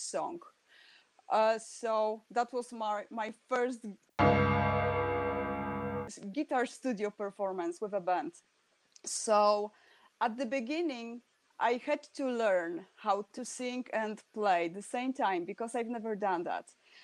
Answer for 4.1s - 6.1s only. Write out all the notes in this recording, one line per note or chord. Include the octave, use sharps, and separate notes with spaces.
G1 C#2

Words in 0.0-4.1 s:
song. Uh, so that was my, my first